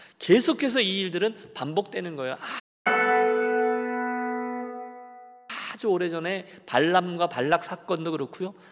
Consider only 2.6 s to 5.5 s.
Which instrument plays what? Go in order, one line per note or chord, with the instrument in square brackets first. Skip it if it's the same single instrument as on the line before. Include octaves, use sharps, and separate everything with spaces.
[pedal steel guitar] B3 A4 B4 F#5